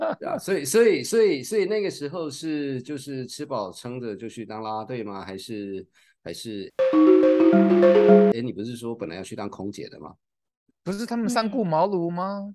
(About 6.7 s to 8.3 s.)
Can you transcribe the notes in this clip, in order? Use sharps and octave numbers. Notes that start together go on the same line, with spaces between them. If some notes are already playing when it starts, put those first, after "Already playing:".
C5
D#4
F#4
C5
E4
G3
F4
C5
G#4
G3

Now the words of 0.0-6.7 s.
对啊，所以，所以，所以，所以那个时候是就是吃饱撑着就去当啦啦队吗？还是还是？